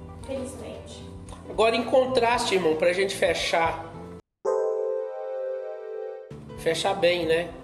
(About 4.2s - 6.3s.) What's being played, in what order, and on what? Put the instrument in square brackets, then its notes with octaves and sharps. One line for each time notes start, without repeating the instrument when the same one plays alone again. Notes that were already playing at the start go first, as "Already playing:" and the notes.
[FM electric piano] G4 A4 B4 C5 D#5 G5